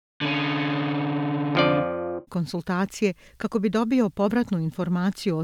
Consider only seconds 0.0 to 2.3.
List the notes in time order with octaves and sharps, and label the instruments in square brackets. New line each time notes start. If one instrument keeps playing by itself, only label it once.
[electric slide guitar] D3 C#4
[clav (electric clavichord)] F2 F3 D5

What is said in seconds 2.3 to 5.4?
konsultacije kako bi dobio povratnu informaciju o